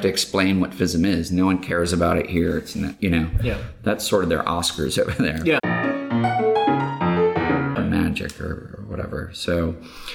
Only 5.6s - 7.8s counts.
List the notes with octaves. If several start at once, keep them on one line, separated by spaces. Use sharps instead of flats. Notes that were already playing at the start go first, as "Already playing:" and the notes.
A#1
C#4
A#2
F#5
A3
G#5
C#3
A#5
F2
A4
E2
C#3